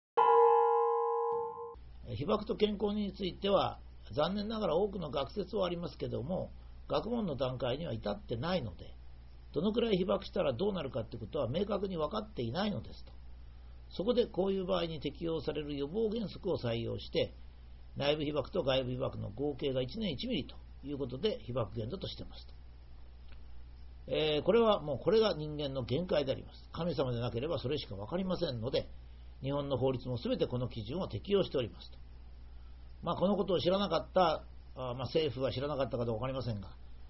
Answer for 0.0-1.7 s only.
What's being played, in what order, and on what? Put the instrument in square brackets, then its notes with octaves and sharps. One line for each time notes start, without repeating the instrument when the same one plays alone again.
[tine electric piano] A#4 G#5 A5 B5 C6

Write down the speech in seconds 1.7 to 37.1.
被爆と健康については残念ながら多くの学説はありますけども学問の段階には至ってないのでどのくらい被爆したらどうなるかということは明確に分かっていないのですと。そこでこういう場合に適用される予防原則を採用して 内部被爆と外部被爆の合計が1年1ミリということで被爆限度としていますと、えー、これはもうこれが人間の限界であります。神様でなければそれしか分かりませんので日本の法律も全てこの基準を適用しておりますと。まあ、このことを知らなかった、あまあ、政府は知らなかったかどうか分かりませんが、